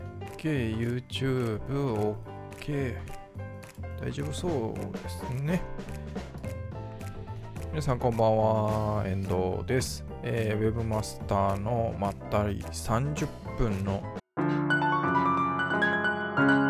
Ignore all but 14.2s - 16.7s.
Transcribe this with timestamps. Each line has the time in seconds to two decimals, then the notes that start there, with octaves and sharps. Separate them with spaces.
14.37 D2 D3 F3
14.70 F#6
14.82 A5
14.92 C#6
15.03 F#2 C#3 F3 D6
15.15 B5
15.26 D6
15.37 D6
15.59 F#6
15.70 F#2 F3 G#3 F#6
15.82 G#6
15.93 G#6
16.04 F#6
16.37 C#2 C#3 G#3 C#4 F6
16.49 F#6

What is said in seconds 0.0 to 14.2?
OK、YouTube OK、大丈夫そうですね。皆さんこんばんは、遠藤です。えー、ウェブマスターのまったり30分分の